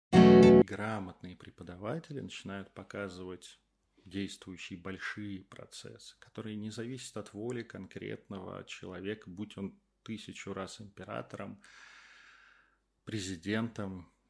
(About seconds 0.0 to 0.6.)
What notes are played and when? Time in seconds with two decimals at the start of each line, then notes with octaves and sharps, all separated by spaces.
0.13 E2 B2 F#3 A3 C#4 F#4
0.43 A4